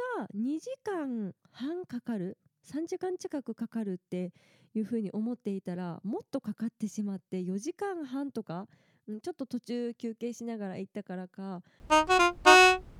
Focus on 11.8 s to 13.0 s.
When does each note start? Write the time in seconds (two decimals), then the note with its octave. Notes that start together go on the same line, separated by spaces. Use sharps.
11.91 D#4
12.09 F#4
12.19 F4
12.46 D#4 F#4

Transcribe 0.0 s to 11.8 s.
が2時間半かかる。3時間近くかかるって いうふうに思っていたらもっとかかってしまって4時間半とか ちょっと途中休憩しながら行ったからか